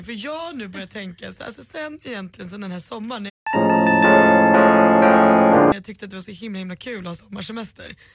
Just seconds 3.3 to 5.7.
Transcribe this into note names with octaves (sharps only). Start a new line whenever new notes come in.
A5
A2 F3 G#3 C#4 A#5
A5
A5
A2 F3 G#3 C#4 A5
A2 F3 G#3 C#4
A2 F3 G#3 C#4 G5
D3 F3 A#3 D4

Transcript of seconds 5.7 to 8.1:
jag tyckte att det var så himla himla kul att ha sommarsemester